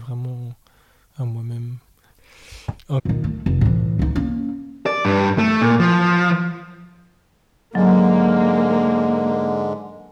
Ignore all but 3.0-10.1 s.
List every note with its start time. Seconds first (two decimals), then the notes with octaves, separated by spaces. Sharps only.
3.05 A#2 D#3
3.24 A3
3.46 F1
3.61 A2 E3
3.99 C#2 D#4
4.16 A#3 C#4
4.86 D5
5.05 G2
5.38 A3
5.61 A#2
5.80 F3
7.75 G#2 D3 F#3 G#3 A#3